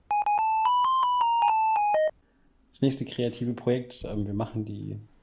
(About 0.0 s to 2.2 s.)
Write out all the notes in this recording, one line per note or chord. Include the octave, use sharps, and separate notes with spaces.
G#5
G#5
A5
B5
C6
B5
A#5
G#5
A5
G#5
D#5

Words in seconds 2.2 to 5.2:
Das nächste kreative Projekt, ähm, wir machen die,